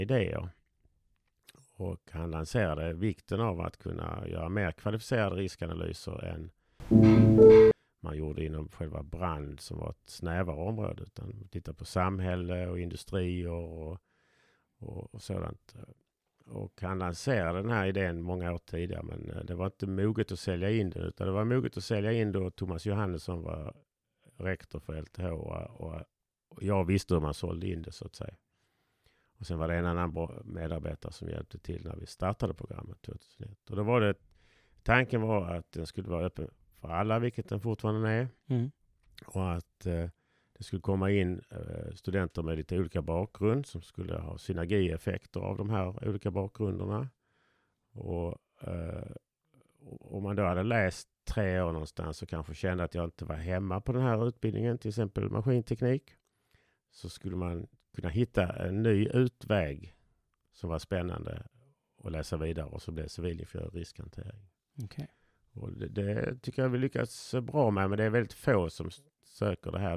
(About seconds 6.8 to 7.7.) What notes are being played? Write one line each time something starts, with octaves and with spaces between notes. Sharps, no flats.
A2
A2
A4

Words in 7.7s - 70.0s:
man gjorde inom själva brand som var ett snävare område. Utan titta på samhälle och industrier och och, och sådant. Och han lanserade den här idén många år tidigare men eh, det var inte moget att sälja in den utan det var moget att sälja in då Thomas Johannesson var rektor för LTH och, och, och jag visste hur man sålde in det så att säga. Och sen var det en annan medarbetare som hjälpte till när vi startade programmet 2001. Och då var det, tanken var att den skulle vara öppen för alla, vilket den fortfarande är. Mm. Och att eh, det skulle komma in eh, studenter med lite olika bakgrund som skulle ha synergieffekter av de här olika bakgrunderna. Och eh, om man då hade läst tre år någonstans och kanske kände att jag inte var hemma på den här utbildningen, till exempel maskinteknik, så skulle man kunna hitta en ny utväg som var spännande och läsa vidare och så blev civilingenjör riskhantering. Okay. Och det, det, tycker jag vi lyckats bra med, men det är väldigt få som söker det här.